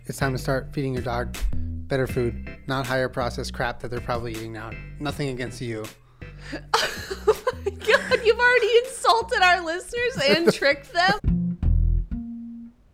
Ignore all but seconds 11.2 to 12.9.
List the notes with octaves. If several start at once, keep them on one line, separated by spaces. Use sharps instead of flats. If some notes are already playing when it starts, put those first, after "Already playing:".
B2 F3
E1 F4
A#3